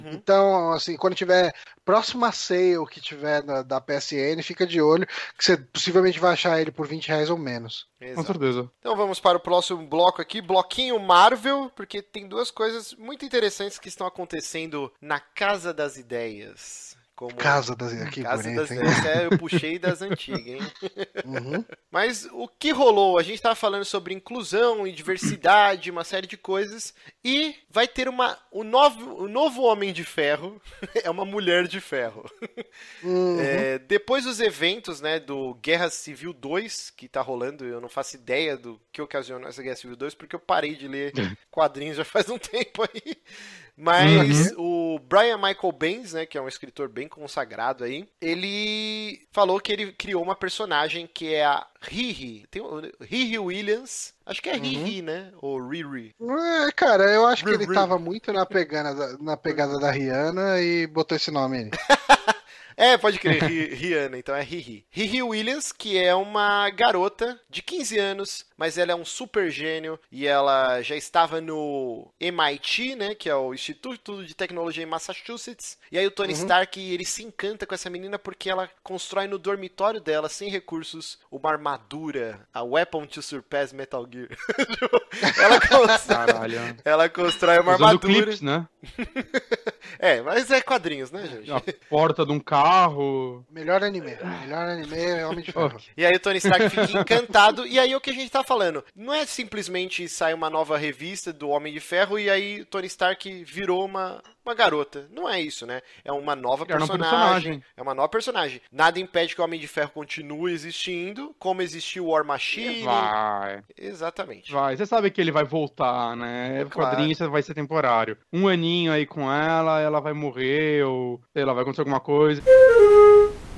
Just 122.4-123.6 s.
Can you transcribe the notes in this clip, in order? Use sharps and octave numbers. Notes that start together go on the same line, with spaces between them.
C5
C5
A#4
G#4
G#4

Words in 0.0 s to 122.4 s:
Uhum. Então, assim, quando tiver próxima sale que tiver na, da PSN, fica de olho, que você possivelmente vai achar ele por 20 reais ou menos. Com Exato. certeza. Então vamos para o próximo bloco aqui, bloquinho Marvel, porque tem duas coisas muito interessantes que estão acontecendo na Casa das Ideias. Como... Casa das que Casa bonito, das hein? É, eu puxei das antigas, hein? Uhum. Mas o que rolou? A gente estava falando sobre inclusão e diversidade, uma série de coisas, e vai ter uma o novo, o novo Homem de Ferro é uma mulher de ferro. Uhum. É, depois dos eventos, né, do Guerra Civil 2, que tá rolando, eu não faço ideia do que ocasionou essa Guerra Civil 2, porque eu parei de ler quadrinhos já faz um tempo aí. Mas o Brian Michael Bendis, né, que é um escritor bem consagrado aí, ele falou que ele criou uma personagem que é a Riri. Tem o Riri Williams. Acho que é Riri, né? Ou Riri. É, cara, eu acho que ele Riri. tava muito na pegada, da, na pegada da Rihanna e botou esse nome aí. É, pode crer, Ri- Rihanna, então é Riri. Riri Williams, que é uma garota de 15 anos, mas ela é um super gênio e ela já estava no MIT, né, que é o Instituto de Tecnologia em Massachusetts. E aí o Tony Stark, ele se encanta com essa menina porque ela constrói no dormitório dela, sem recursos, uma armadura, a Weapon to Surpass Metal Gear. ela, constrói, Caralho. ela constrói uma Usando armadura. clips, né? É, mas é quadrinhos, né, gente? A porta de um carro. Melhor anime. Melhor anime é Homem de Ferro. E aí o Tony Stark fica encantado. E aí é o que a gente tá falando. Não é simplesmente sai uma nova revista do Homem de Ferro e aí o Tony Stark virou uma, uma garota. Não é isso, né? É uma nova personagem, personagem. É uma nova personagem. Nada impede que o Homem de Ferro continue existindo, como existiu o War Machine. Vai, Exatamente. vai. Você sabe que ele vai voltar, né? Claro. Quadrinho vai ser temporário. Um aninho aí com ela, ela vai morrer, ou sei lá, vai acontecer alguma coisa